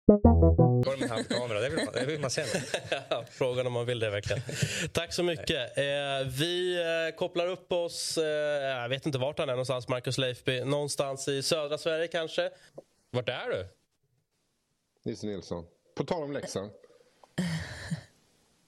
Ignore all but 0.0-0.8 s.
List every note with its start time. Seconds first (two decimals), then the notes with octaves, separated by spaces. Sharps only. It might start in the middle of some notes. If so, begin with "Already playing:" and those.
0.08 G#3
0.24 E2 A#3
0.42 E3
0.58 B2 E3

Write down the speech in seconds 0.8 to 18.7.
Tillgång med handkamera, det vill man, det vill man se. Ja, Frågan om man vill det verkligen. Tack så mycket. Eh, vi eh, kopplar upp oss, eh, jag vet inte vart han är någonstans, Marcus Leifby. Någonstans i södra Sverige kanske. Vart är du? Nisse Nilsson. På tal om Leksand. Eh,